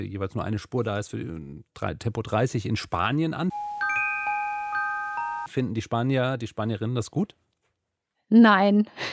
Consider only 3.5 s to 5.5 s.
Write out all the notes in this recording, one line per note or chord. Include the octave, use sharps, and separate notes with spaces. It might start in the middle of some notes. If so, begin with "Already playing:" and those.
Already playing: G#5
D#6 G6
D7
D#7
G#5
D#6 G6
A#5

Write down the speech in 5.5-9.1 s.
Finden die Spanier, die Spanierinnen das gut? Nein,